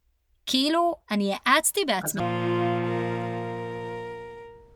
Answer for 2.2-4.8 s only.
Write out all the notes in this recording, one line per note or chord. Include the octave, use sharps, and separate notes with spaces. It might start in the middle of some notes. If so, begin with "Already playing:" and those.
Already playing: A#2 F3 F4
A#4
A#4